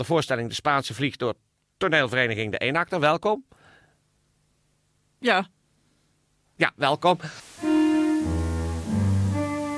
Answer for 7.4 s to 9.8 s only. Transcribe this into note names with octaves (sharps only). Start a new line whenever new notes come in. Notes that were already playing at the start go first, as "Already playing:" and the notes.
D#4 F4
E2
D2 G2
D4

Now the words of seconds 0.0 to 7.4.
voorstelling De Spaanse Vlieg door toneelvereniging De Eenakter. Welkom. Ja, Ja, welkom.